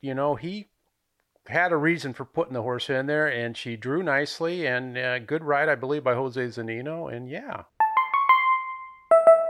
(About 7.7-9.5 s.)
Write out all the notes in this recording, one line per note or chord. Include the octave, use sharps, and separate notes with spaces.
A5
C6
C#6
C6
E5
E5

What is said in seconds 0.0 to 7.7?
you know, he had a reason for putting the horse in there, and she drew nicely and uh, good ride, I believe, by Jose Zunino, and yeah,